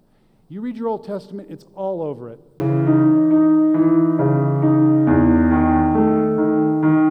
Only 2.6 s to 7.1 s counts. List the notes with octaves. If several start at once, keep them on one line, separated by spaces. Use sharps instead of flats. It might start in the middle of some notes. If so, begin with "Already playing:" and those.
Already playing: C#3 E3
D#4
D#4
E3
C#3
D#4
E2
D#3
A3
D#3
D#3